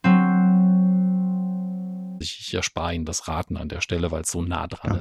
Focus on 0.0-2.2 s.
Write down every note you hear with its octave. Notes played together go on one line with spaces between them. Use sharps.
F#3 C4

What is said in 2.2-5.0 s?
Ich erspare Ihnen das Raten an der Stelle, weil es so nah dran okay.